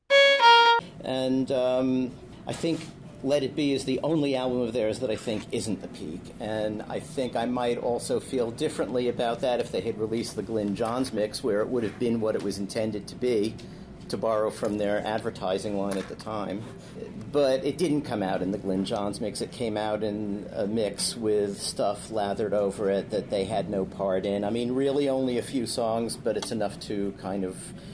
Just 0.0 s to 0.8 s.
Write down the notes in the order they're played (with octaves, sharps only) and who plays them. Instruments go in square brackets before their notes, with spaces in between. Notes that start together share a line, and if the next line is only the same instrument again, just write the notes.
[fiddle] C#5
A#4